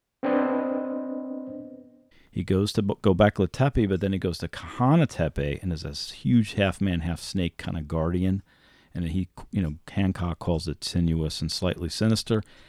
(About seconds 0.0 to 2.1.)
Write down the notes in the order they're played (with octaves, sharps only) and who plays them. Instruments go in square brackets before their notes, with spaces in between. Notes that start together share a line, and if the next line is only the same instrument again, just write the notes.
[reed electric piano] B3 C4 D4 B4 C5 D#5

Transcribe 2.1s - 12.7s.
He goes to Gobekli Tepe, but then he goes to Karahan Tepe and is this huge half man, half snake kind of guardian. And he, you know, Hancock calls it sinuous and slightly sinister.